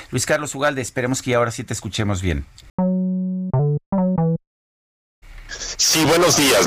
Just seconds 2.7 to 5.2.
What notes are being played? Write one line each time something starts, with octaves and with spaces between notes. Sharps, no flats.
F#3
C3
D3
G3
F#3
E3